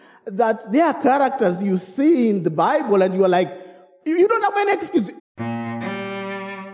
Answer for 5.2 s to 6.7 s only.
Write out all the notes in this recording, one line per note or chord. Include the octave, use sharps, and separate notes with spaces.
A#2
G3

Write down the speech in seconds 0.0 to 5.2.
that there are characters you see in the Bible and you are like, you, don't have any excuse.